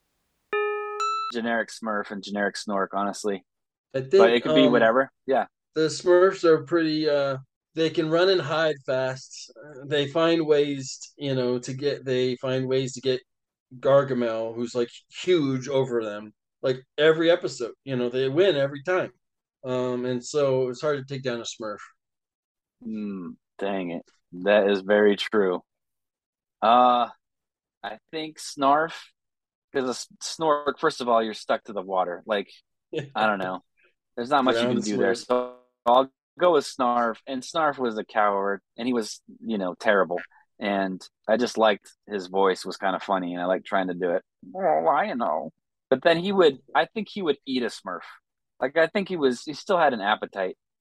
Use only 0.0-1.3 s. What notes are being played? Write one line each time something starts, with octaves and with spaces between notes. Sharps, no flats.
G#4
E6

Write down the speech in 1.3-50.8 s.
generic Smurf and generic Snork, honestly. I think, But it could be um, whatever. Yeah. The Smurfs are pretty. uh They can run and hide fast. They find ways, you know, to get. They find ways to get Gargamel, who's like huge over them. Like every episode, you know, they win every time. Um, and so it's hard to take down a Smurf. Hmm, dang it. That is very true. Uh I think Snarf because a snork, first of all, you're stuck to the water. Like, I don't know. There's not much you can do there. So I'll go with Snarf. And Snarf was a coward and he was, you know, terrible. And I just liked his voice was kind of funny and I liked trying to do it. Oh, I know. But then he would I think he would eat a Smurf. Like I think he was he still had an appetite.